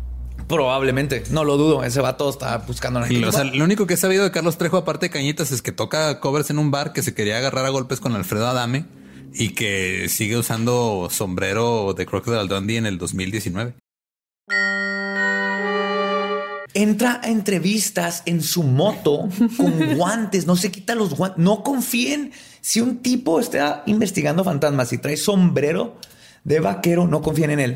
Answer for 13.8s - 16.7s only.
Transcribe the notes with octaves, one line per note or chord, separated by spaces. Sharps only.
G3 F6 A#6 B6
B4 A#6
G#4 D5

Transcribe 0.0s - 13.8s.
Probablemente, no lo dudo. Ese vato está buscando una Y lo, o sea, lo único que he sabido de Carlos Trejo, aparte de cañitas, es que toca covers en un bar que se quería agarrar a golpes con Alfredo Adame y que sigue usando sombrero de Crocodile Dundee en el 2019.